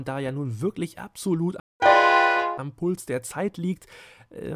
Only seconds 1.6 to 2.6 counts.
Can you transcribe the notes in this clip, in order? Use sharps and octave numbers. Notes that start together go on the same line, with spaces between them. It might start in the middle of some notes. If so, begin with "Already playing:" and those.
G#3 F4 B4 D5 G5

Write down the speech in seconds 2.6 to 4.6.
am Puls der Zeit liegt. Äh,